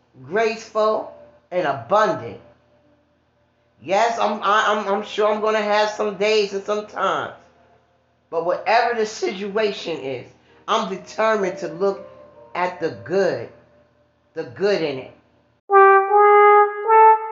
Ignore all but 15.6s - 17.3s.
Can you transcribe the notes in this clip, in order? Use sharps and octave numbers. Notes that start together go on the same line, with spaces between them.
G4
G#4
A4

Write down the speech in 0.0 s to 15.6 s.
graceful, and abundant. Yes, I'm, I'm, I'm sure I'm going to have some days and some times. But whatever the situation is, I'm determined to look at the good, the good in it,